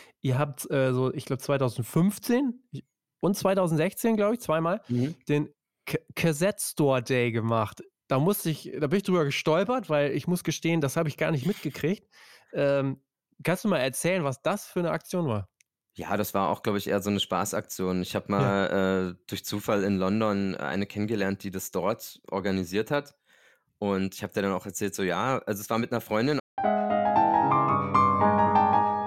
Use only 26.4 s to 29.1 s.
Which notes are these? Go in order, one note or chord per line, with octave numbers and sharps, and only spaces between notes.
G5
G#3 E5 F#5
G#3 D#5 F5
G#5
E3 G5 A5
G#5 A#5
C#3
C6 D6
G2 C#6 D#6
G2 C6 D6
G#3 G#5 A#5
G#5 A#5
G#3
G5 A5
G#3 G#5 A#5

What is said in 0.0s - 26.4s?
ihr habt äh, so, ich glaube 2015 und 2016, glaube ich, zweimal, mhm. den Cassette Store Day gemacht da musste ich, da bin ich drüber gestolpert, weil ich muss gestehen, das habe ich gar nicht mitgekriegt. Ähm, kannst du mal erzählen, was das für eine Aktion war? Ja, das war auch, glaube ich, eher so eine Spaßaktion. Ich habe mal ja. äh, durch Zufall in London eine kennengelernt, die das dort organisiert hat. Und ich habe dir dann auch erzählt, so ja, also es war mit einer Freundin